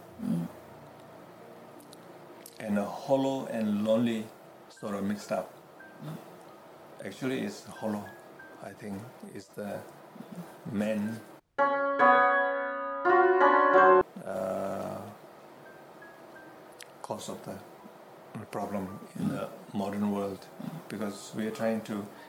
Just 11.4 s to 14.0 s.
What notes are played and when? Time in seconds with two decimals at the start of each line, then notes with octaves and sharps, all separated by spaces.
11.58 C#4
11.99 B3 C#5
13.05 F4 F#4
13.40 C#4 D4 B5
13.73 F#3 C5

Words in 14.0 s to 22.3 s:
uh, cause of the problem in the modern world because we are trying to